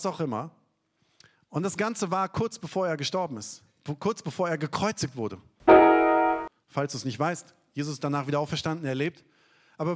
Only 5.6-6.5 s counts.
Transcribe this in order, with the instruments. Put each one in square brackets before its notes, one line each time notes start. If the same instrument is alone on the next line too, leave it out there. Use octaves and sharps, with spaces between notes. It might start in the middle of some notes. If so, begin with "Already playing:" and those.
[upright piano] E4 F#4 G#4 A#4 D#5